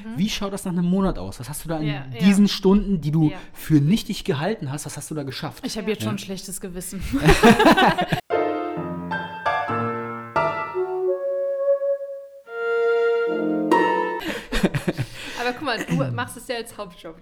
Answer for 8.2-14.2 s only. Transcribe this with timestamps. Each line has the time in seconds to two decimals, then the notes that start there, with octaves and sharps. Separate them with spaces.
8.30 D#4 F4 A4 C5 F5
8.77 F2
9.11 A5 G6
9.46 F5 F#5 A5 D6 G#6
9.68 A#2 E6
10.36 E5 A5 A#5 D6 E6 F6
10.74 F#4
11.08 C#5
12.49 A#4 F5
13.28 F3 A3 D#4
13.72 F#3 F4 A4 B4 A#5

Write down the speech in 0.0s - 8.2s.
Wie schaut das nach einem Monat aus? Was hast du da in Ja, ja. diesen Stunden, die du Ja. für nichtig gehalten hast, was hast du da geschafft? Ich habe jetzt schon ein schlechtes Gewissen.